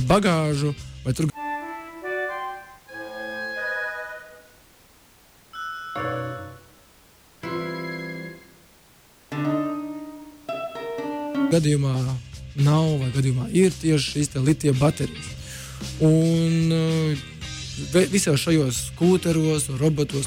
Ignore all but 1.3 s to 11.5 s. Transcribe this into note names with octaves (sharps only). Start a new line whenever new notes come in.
D4 A5
E4
F#4 D5
G5 C6
A2 C5 G#5
B4 D#5
E6 F#6
F#2 B2 D#4 B4 C#5 D5 F5
E3 G3 C4 E4 F4 B4 G#6 C7
D3
D#4
E5
A#4
D4
C#4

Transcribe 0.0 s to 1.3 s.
bagāžu, vai tur